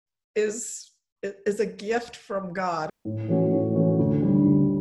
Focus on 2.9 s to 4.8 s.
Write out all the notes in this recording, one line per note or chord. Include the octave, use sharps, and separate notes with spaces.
A2
E3 A3 C#4 F#4
A2
E3 A3 C#4 F#4
D2
D3 G3
D2